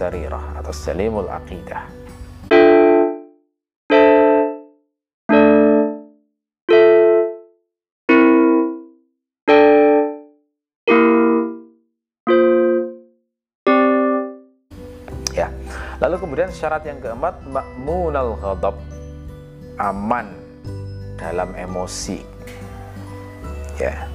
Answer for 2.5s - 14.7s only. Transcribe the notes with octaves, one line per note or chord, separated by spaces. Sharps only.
D4 F4 A4 E5 G5
D4 A4 C5 E5 A5
A3 D4 A4 D5
F4 A4 E5
C4 E4 A#4
D4 A4 D5 G5
A#3 E4 G4 A#4
A#3 F4 C5
C4 G4 D5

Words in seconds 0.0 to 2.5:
sarirah atau salimul aqidah.